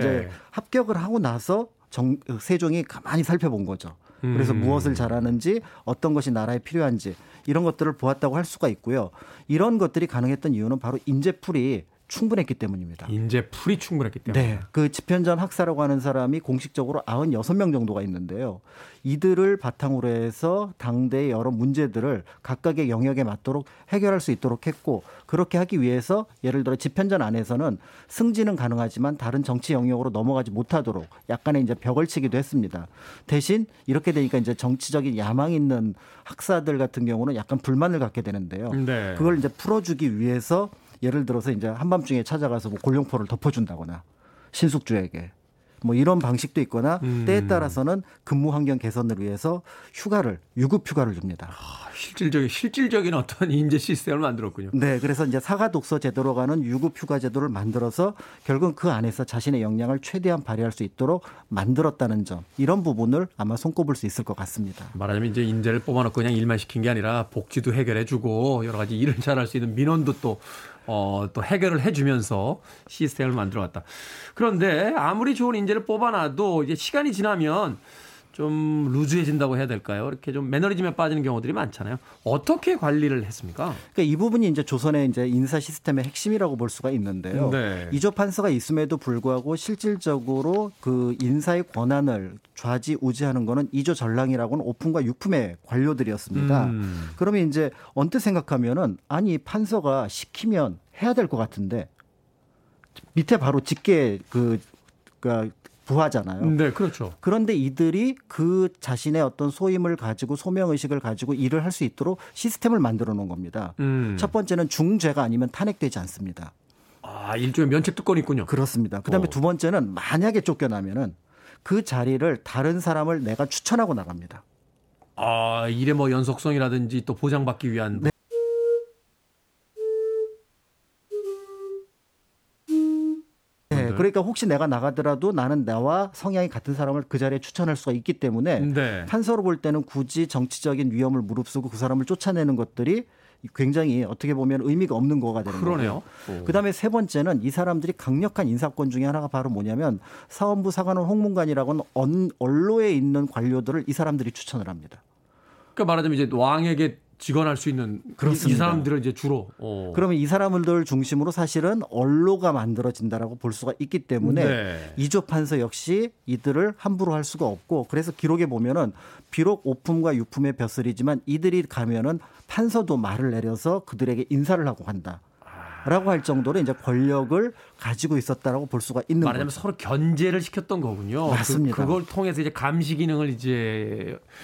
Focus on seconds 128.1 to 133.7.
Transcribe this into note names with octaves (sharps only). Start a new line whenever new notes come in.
A#4
A4
G#4
G4
D#4